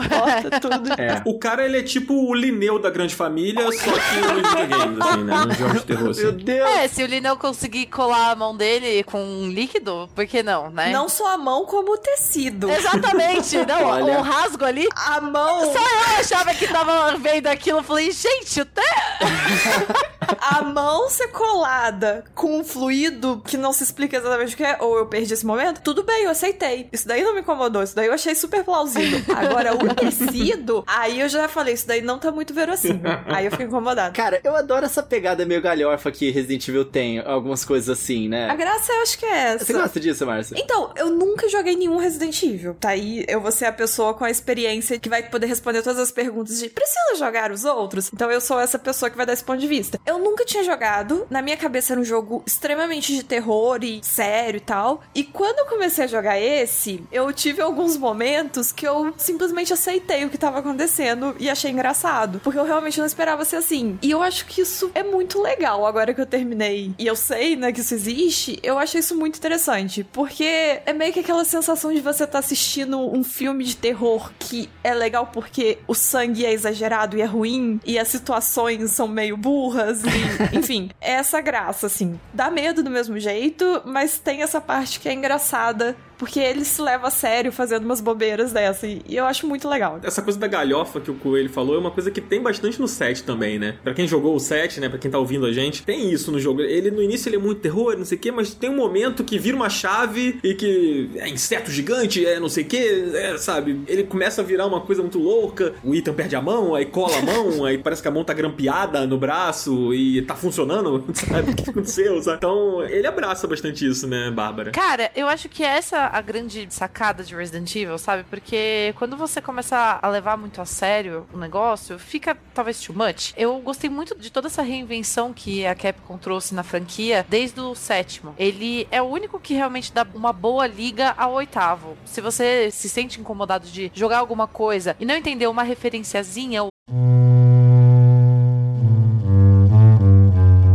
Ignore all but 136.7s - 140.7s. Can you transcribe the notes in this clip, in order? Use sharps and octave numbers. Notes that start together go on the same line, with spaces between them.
B2
A2
G2
A2
G2
F#2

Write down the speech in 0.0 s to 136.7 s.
Bota tudo. É. O cara, ele é tipo o Lineu da grande família, só que nos videogames, assim, né? Nos jogos de terror, assim. Meu Deus! É, se o não conseguir colar a mão dele com um líquido, por que não, né? Não só a mão, como o tecido. Exatamente. Não, Olha. o rasgo ali. A mão. Só eu achava que tava vendo aquilo. Eu falei, gente, até. a mão ser colada com um fluido que não se explica exatamente o que é, ou eu perdi esse momento, tudo bem, eu aceitei. Isso daí não me incomodou, isso daí eu achei super plausível. Agora, o tecido, aí eu já falei, isso daí não tá muito verossímil. Aí eu fiquei incomodada. Cara, eu adoro essa pegada meio galhofa que Resident Evil tem, algumas coisas assim, A né? graça eu acho que é essa. Você gosta disso, Márcia? Então, eu nunca joguei nenhum Resident Evil. Tá aí, eu vou ser a pessoa com a experiência que vai poder responder todas as perguntas de precisa jogar os outros? Então eu sou essa pessoa que vai dar esse ponto de vista. Eu nunca tinha jogado, na minha cabeça era um jogo extremamente de terror e sério e tal. E quando eu comecei a jogar esse, eu tive alguns momentos que eu simplesmente aceitei o que tava acontecendo e achei engraçado. Porque eu realmente não esperava ser assim. E eu acho que isso é muito legal agora que eu terminei. E eu sei, né, que isso existe. Eu achei isso muito interessante. Porque é meio que aquela sensação de você estar assistindo um filme de terror que é legal porque o sangue é exagerado e é ruim. E as situações são meio burras. Enfim, é essa graça, assim. Dá medo do mesmo jeito, mas tem essa parte que é engraçada. Porque ele se leva a sério fazendo umas bobeiras dessa. E eu acho muito legal. Essa coisa da galhofa que o Coelho falou é uma coisa que tem bastante no set também, né? Pra quem jogou o set, né? Pra quem tá ouvindo a gente, tem isso no jogo. Ele no início ele é muito terror, não sei o quê, mas tem um momento que vira uma chave e que é inseto gigante, é não sei o quê, é, sabe? Ele começa a virar uma coisa muito louca. O Ethan perde a mão, aí cola a mão, aí parece que a mão tá grampeada no braço e tá funcionando, sabe? O que aconteceu, sabe? Então, ele abraça bastante isso, né, Bárbara? Cara, eu acho que essa a grande sacada de Resident Evil, sabe? Porque quando você começa a levar muito a sério o negócio, fica talvez too much. Eu gostei muito de toda essa reinvenção que a Capcom trouxe na franquia desde o sétimo. Ele é o único que realmente dá uma boa liga ao oitavo. Se você se sente incomodado de jogar alguma coisa e não entender uma referenciazinha ou